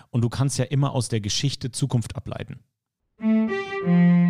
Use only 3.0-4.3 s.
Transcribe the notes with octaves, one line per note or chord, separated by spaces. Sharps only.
A3
G4
F3